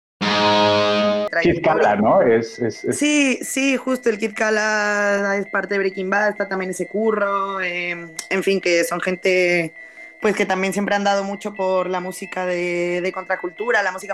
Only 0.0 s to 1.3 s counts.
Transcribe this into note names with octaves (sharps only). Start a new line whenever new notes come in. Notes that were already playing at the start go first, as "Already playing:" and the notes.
G#2 G#3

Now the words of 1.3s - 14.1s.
trayectoria. Kala, ¿no? Es, Sí, sí, justo el Kid Kala es parte de Breaking Bad, está también ese curro, em, en fin, que son gente pues que también siempre han dado mucho por la música de, de contracultura, la música